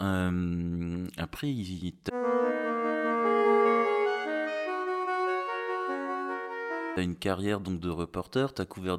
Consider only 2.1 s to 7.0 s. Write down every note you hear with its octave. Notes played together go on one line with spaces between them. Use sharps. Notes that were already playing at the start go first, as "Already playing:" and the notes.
Already playing: B3
A#3
D#4
A#3
D#4
A#3
G#4
A#3
C#5
G#4
F#5
D#4
D#5
F#4
F#4
F#4
C#5
A#4
F#4
C#4
F#4
A#4
A#4
E4